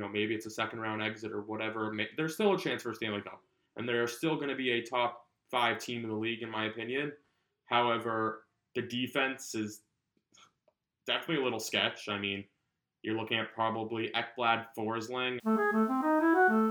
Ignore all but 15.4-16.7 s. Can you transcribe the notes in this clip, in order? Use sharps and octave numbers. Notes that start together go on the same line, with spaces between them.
A3
G#4
A3
C4
D#4
E4
F#4
A3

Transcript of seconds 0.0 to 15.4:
know maybe it's a second round exit or whatever. There's still a chance for Stanley Cup, and they're still going to be a top five team in the league, in my opinion. However, the defense is definitely a little sketch. I mean, you're looking at probably Ekblad Forsling